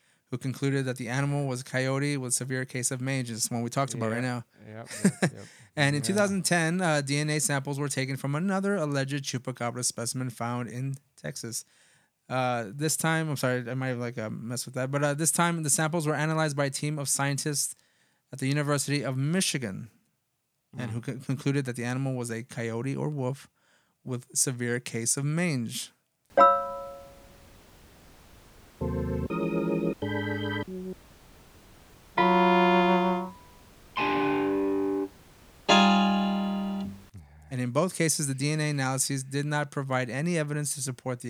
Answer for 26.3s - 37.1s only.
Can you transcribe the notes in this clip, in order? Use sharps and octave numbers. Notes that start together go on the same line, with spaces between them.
C#5 F5 B5 E6
D#2 C3 F#3 A#3 A4 C5
E3 F3 G#3 C#4 A#4 D#6
G#2 D4 G#4 A4 B5 G6
F#3
F#3 F4 B5
D4 G4 G#5 A5 C6
G3 D#4 F4 G#5 A5